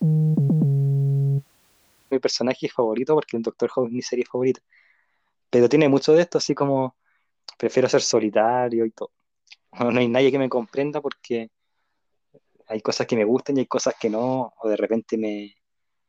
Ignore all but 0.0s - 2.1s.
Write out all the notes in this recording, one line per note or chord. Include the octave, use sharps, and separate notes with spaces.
D#3
C#3
D#3
C#3